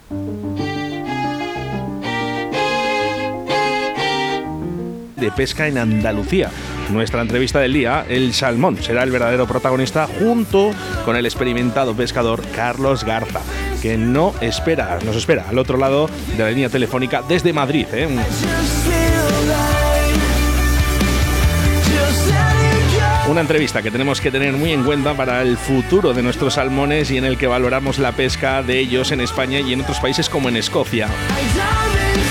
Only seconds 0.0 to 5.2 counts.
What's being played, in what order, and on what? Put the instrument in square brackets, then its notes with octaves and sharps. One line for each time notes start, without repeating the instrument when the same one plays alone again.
[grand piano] G2
G#3
G2
[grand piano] D3 [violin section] G4
[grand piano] D4
F4
[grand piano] C3 [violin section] G#4
[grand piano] D4
F4
C2
G3
D4
[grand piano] A#2 [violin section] G4 A#4
[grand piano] D4
F4
[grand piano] D3 [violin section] G#4 C5
[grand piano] A#3
D4
G#2
C4
F4
[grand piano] D3 [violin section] G#4 C5
[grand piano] C4
D#4
[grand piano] D3 [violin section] G4 A#4
[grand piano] C4
D#4
D#2
F3
A#3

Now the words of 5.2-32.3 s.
de pesca en Andalucía. Nuestra entrevista del día, el salmón, será el verdadero protagonista junto con el experimentado pescador Carlos Garza, que no espera, nos espera al otro lado de la línea telefónica desde Madrid. ¿eh? Una entrevista que tenemos que tener muy en cuenta para el futuro de nuestros salmones y en el que valoramos la pesca de ellos en España y en otros países como en Escocia.